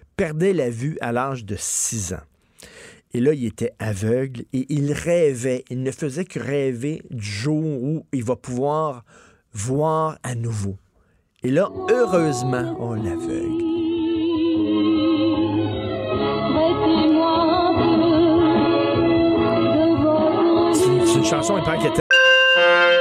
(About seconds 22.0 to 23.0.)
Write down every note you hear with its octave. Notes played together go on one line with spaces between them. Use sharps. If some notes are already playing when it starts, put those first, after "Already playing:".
C5 G6 F7
F3 C5